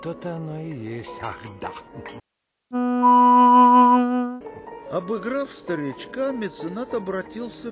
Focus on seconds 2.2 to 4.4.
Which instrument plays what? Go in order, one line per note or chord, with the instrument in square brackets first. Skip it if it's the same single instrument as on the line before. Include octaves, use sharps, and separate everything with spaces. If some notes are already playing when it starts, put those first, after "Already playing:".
[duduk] B3
[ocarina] B5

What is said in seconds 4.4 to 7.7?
Обыграв старичка, меценат обратился